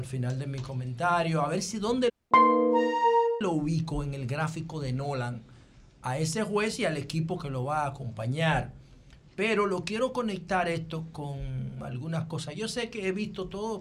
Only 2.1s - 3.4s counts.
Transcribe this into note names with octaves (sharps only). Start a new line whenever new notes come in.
A#3 D#4 B4 C6
A#5
A#4